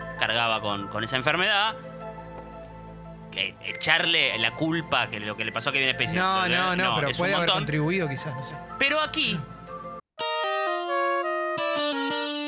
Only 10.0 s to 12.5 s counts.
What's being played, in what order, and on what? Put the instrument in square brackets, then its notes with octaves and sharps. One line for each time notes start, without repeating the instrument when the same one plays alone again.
[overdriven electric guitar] A#4 [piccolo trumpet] D#5
[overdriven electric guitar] G4
F4
[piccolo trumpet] C#5
D#5
[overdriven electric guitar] E4 [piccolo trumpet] D5
[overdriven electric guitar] D4
[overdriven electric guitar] C#4 [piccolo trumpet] A#4
[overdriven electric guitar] D4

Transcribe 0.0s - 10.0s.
cargaba con, con esa enfermedad. Que echarle la culpa que lo que le pasó a Kevin Spacey. No, eh, no, no, pero es un puede haber contribuido quizás, no sé. Pero aquí,